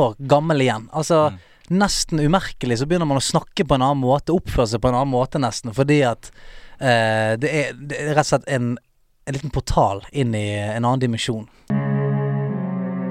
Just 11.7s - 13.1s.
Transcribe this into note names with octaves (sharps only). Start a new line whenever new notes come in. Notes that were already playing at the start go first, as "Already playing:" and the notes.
Already playing: C#3 G#3
C3 F#3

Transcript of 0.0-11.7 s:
år gammel igjen. Altså Mm. nesten umerkelig så begynner man å snakke på en annen måte, oppføre seg på en annen måte nesten, fordi at uh, det, er, det er rett og slett en, en liten portal inn i en annen dimensjon.